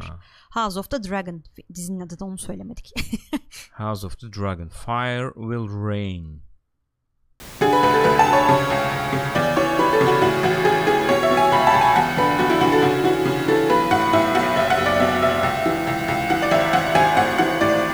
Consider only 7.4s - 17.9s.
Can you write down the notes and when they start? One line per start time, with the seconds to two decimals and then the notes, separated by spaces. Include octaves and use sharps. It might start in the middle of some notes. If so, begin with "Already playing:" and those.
7.61 D3 G#4
7.73 B4
7.83 D2 B4
7.94 A4
8.04 D2 B4
8.19 A5
8.27 D2
8.33 C#5
8.49 C#3
8.70 C#2
8.92 C#2
9.13 C#3
9.35 E2 D5
9.57 E3 C#5
9.79 E3 B4
9.93 A4
10.01 C#3
10.07 F#4
10.22 A2 F#4
10.43 A1 F#4
10.65 A1 G#4
10.87 E3 G#4
11.09 B2 C#5
11.23 E5
11.30 B2
11.37 G#5
11.52 C#2 B5
11.67 A5
11.74 C#2
11.81 G#5
11.96 E2 F#5
12.17 D3 B4
12.39 E2 F#4
12.50 E4
12.61 D3 F#4
12.72 A4
12.82 C#3 F#4
13.04 E3 F#4
13.25 C#3
13.48 E3 A4
13.70 B1 B4
13.91 A2 F#5
14.13 A2 E5
14.35 B1 F#5
14.56 F#1 E5
14.70 F#5
14.78 F#1
14.86 D5
15.00 B2 E5
15.22 F#1 E5
15.43 C#2
15.66 E3
15.87 C#2
16.08 C#2
16.30 E3 F#5
16.42 D5
16.51 G#1 E5
16.73 G#1 F#5
16.95 G#1 G#5
17.17 A2 F#5
17.38 E3 F#5
17.61 A2 D5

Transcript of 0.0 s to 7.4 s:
Ha, House of the Dragon dizinin adı da onu söylemedik. House of the Dragon. Fire will rain.